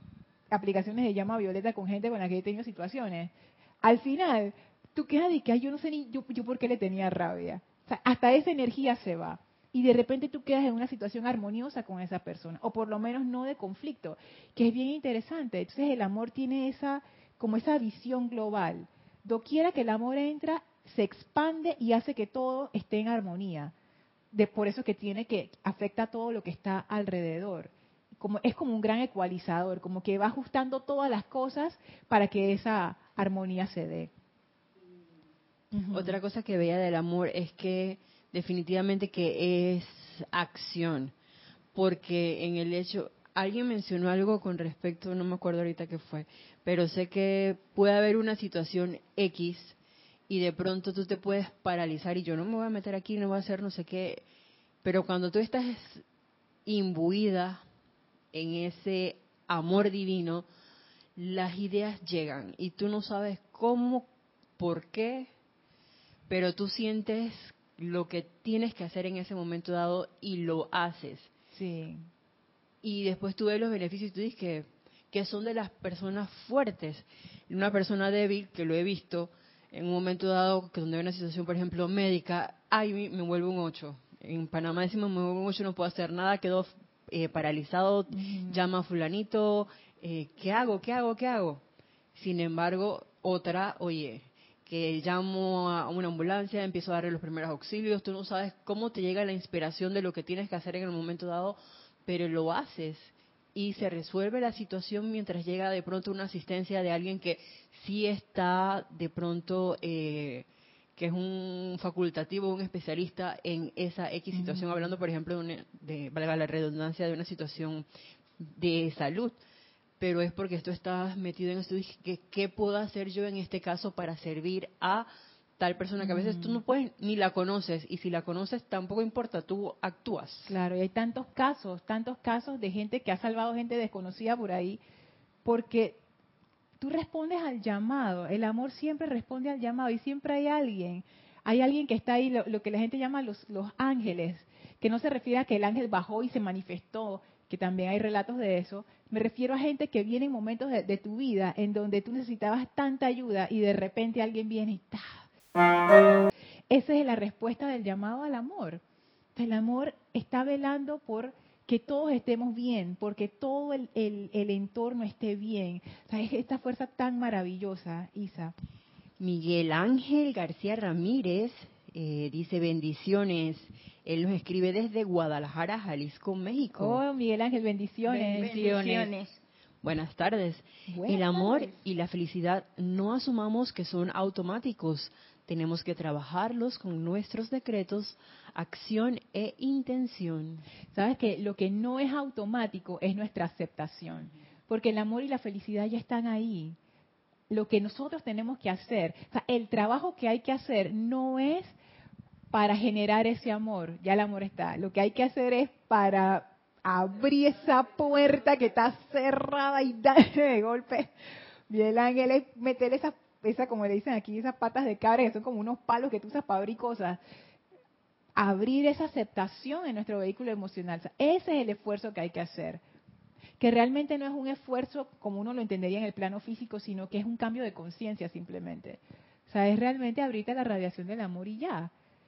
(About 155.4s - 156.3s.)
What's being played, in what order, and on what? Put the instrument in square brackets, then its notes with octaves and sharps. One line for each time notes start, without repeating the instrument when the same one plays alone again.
[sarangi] F3 [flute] F5
[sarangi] G3 [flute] D#5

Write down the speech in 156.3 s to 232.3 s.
Esa es la respuesta del llamado al amor. El amor está velando por que todos estemos bien, porque todo el, el, entorno esté bien. O es esta fuerza tan maravillosa, Isa. Miguel Ángel García Ramírez eh, dice bendiciones. Él nos escribe desde Guadalajara, Jalisco, México. Oh, Miguel Ángel, bendiciones. Bendiciones. Buenas tardes. el amor y la felicidad no asumamos que son automáticos. Tenemos que trabajarlos con nuestros decretos, acción e intención. Sabes que lo que no es automático es nuestra aceptación, porque el amor y la felicidad ya están ahí. Lo que nosotros tenemos que hacer, o sea, el trabajo que hay que hacer no es para generar ese amor, ya el amor está. Lo que hay que hacer es para abrir esa puerta que está cerrada y darle de golpe. Bien, Ángel es meter esa, esa, como le dicen aquí, esas patas de cabra que son como unos palos que tú usas para abrir cosas. Abrir esa aceptación en nuestro vehículo emocional. ese es el esfuerzo que hay que hacer. Que realmente no es un esfuerzo como uno lo entendería en el plano físico, sino que es un cambio de conciencia simplemente. O sea, es realmente abrirte a la radiación del amor y ya